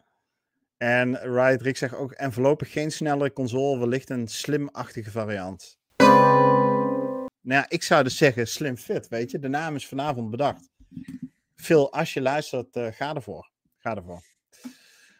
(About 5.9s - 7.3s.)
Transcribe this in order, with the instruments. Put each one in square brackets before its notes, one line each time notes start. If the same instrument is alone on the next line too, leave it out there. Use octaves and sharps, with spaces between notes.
[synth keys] C#3 G#3 [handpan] C4 C5 D5 [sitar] B4